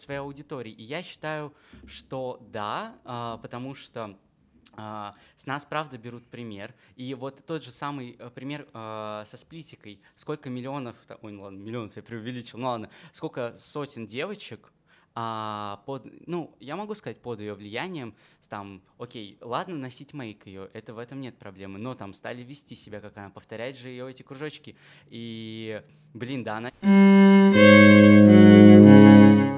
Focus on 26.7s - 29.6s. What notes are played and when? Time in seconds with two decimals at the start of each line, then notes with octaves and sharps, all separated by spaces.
26.85 G3
27.56 G#2 C5 C#5
28.27 F#3
28.84 C#3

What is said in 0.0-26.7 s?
своей аудиторией. И я считаю, что да, а, потому что а, с нас, правда, берут пример. И вот тот же самый э, пример а, со сплитикой. Сколько миллионов, ой, ну ладно, миллионов я преувеличил, ну ладно, сколько сотен девочек а, под, ну, я могу сказать, под ее влиянием, там, окей, ладно, носить мейк ее, это в этом нет проблемы, но там стали вести себя как она, повторять же ее эти кружочки, и, блин, да, она